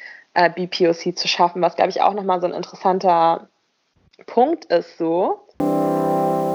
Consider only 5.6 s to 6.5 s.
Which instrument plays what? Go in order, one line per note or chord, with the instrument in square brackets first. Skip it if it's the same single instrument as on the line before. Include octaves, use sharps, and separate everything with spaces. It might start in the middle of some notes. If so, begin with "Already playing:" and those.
Already playing: [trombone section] E3 G3 C4 [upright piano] D4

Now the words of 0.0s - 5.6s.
äh, BPOC zu schaffen, was, glaube ich, auch nochmal so ein interessanter Punkt ist so,